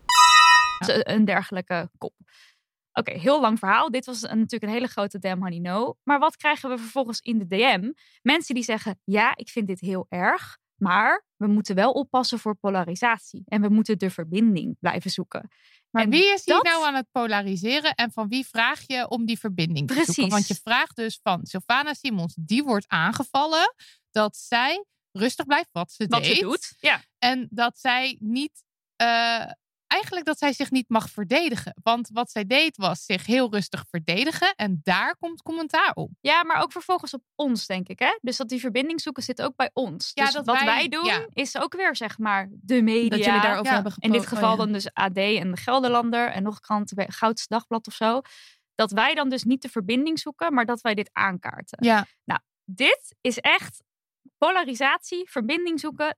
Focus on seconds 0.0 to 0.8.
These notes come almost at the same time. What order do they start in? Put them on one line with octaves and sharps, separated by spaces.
B5 A#6 E6 D#6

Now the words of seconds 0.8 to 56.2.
Dus, Een dergelijke kop. Oké, heel lang verhaal. Dit was een- natuurlijk een hele grote damn honey no. Maar wat krijgen we vervolgens in de DM? Mensen die zeggen, ja, ik vind dit heel erg. Maar we moeten wel oppassen voor polarisatie. En we moeten de verbinding blijven zoeken. Maar En wie is hier dat- nou aan het polariseren en van wie vraag je om die verbinding te Precies. zoeken? Want je vraagt dus van Sylvana Simons, die wordt aangevallen, dat zij rustig blijft wat ze Wat deed. ze doet. Ja. En dat zij niet, eh, eigenlijk dat zij zich niet mag verdedigen. Want wat zij deed was zich heel rustig verdedigen en daar komt commentaar op. ja, maar ook vervolgens op ons, denk ik. Hè? Dus dat die verbinding zoeken zit ook bij ons. Ja, dus dat wat wij, wij- doen ja. is ook weer, zeg maar, de media. Dat jullie daarover ja. hebben In dit geval oh, ja. dan dus AD en de Gelderlander en nog kranten, Goudse Dagblad of zo. Dat wij dan dus niet de verbinding zoeken, maar dat wij dit aankaarten. Ja, Dit is echt polarisatie, verbinding zoeken.